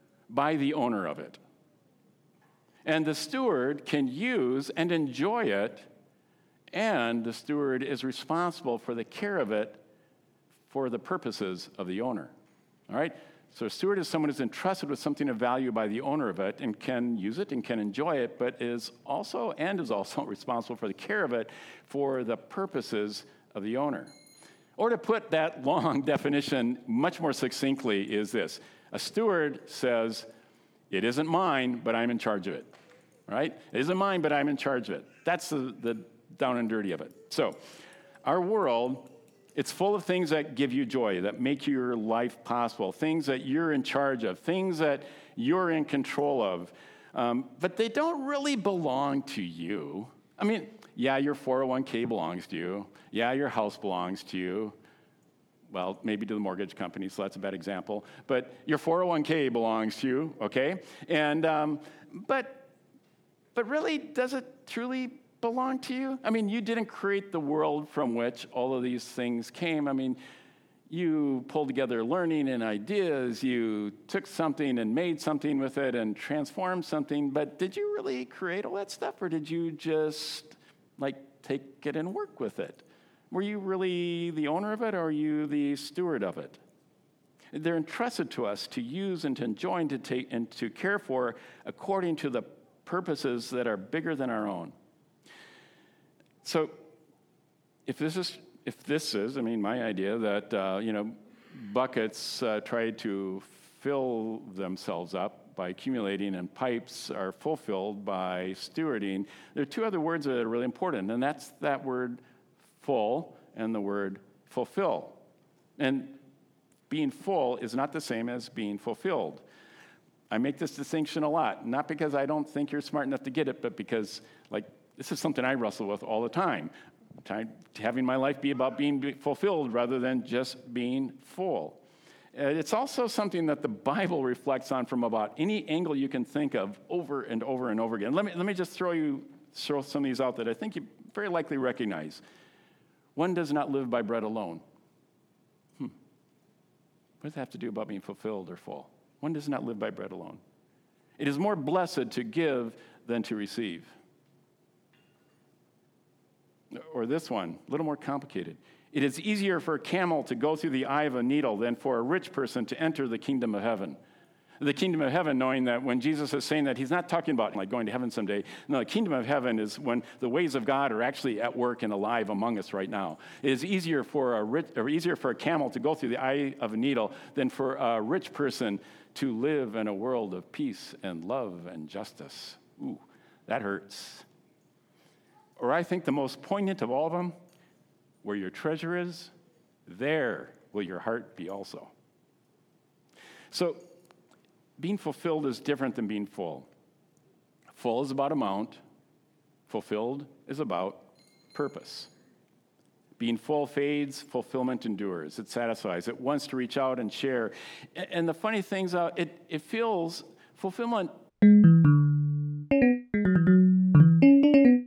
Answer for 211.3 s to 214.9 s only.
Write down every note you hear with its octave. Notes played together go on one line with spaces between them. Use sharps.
G#3
E3
D3
C#4
B3
G#3
F#3
E3
F#3
D3
E3
C#4
D4
C#4
B3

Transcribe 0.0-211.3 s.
by the owner of it. And the steward can use and enjoy it, and the steward is responsible for the care of it for the purposes of the owner. All right? So a steward is someone who's entrusted with something of value by the owner of it and can use it and can enjoy it, but is also and is also responsible for the care of it for the purposes of the owner. Or to put that long definition much more succinctly is this. A steward says, it isn't mine, but I'm in charge of it. Right? It isn't mine, but I'm in charge of it. That's the, the down and dirty of it. So, our world it's full of things that give you joy, that make your life possible, things that you're in charge of, things that you're in control of. Um, but they don't really belong to you. I mean, yeah, your 401k belongs to you. Yeah, your house belongs to you. Well, maybe to the mortgage company, so that's a bad example. But your 401k belongs to you, okay? And, um, but, but really, does it truly belong to you? I mean, you didn't create the world from which all of these things came. I mean, you pulled together learning and ideas, you took something and made something with it and transformed something, but did you really create all that stuff or did you just like take it and work with it? Were you really the owner of it or are you the steward of it? They're entrusted to us to use and to enjoy and to take and to care for according to the purposes that are bigger than our own. So, if this is, if this is, I mean, my idea that uh, you know, buckets uh, try to fill themselves up by accumulating, and pipes are fulfilled by stewarding. There are two other words that are really important, and that's that word "full" and the word "fulfill." And being full is not the same as being fulfilled. I make this distinction a lot, not because I don't think you're smart enough to get it, but because, like, this is something I wrestle with all the time. Having my life be about being fulfilled rather than just being full. It's also something that the Bible reflects on from about any angle you can think of over and over and over again. Let me, let me just throw you throw some of these out that I think you very likely recognize. One does not live by bread alone. Hmm. What does that have to do about being fulfilled or full? One does not live by bread alone. It is more blessed to give than to receive. Or this one, a little more complicated. It is easier for a camel to go through the eye of a needle than for a rich person to enter the kingdom of heaven. The kingdom of heaven, knowing that when Jesus is saying that, he's not talking about like going to heaven someday. No, the kingdom of heaven is when the ways of God are actually at work and alive among us right now. It is easier for a rich, or easier for a camel to go through the eye of a needle than for a rich person to live in a world of peace and love and justice. Ooh, that hurts. Or I think the most poignant of all of them where your treasure is, there will your heart be also. So, being fulfilled is different than being full. Full is about amount, fulfilled is about purpose. Being full fades, fulfillment endures. It satisfies. It wants to reach out and share. And the funny thing's, uh, it, it feels, fulfillment